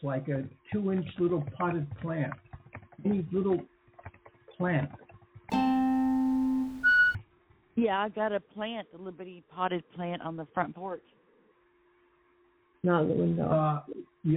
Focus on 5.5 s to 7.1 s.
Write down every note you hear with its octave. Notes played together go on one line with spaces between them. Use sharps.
C4 A5
F#6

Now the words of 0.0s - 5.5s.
like a two-inch little potted plant? Any little plant?